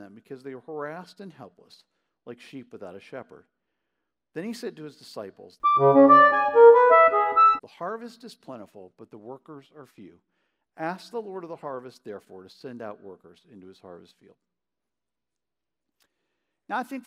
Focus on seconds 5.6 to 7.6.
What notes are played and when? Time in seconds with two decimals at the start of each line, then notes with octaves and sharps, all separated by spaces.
5.64 D6
5.78 C#3
5.95 C#4
6.09 D5
6.33 G#5
6.55 A#4
6.74 B4
6.91 E5
7.13 G#4
7.37 E6